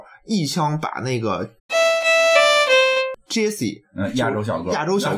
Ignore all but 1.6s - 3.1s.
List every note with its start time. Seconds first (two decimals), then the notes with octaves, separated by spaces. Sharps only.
1.72 E5
2.04 E5
2.36 D5
2.69 C5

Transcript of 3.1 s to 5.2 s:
Jesse，嗯，亚洲小哥，亚洲小哥。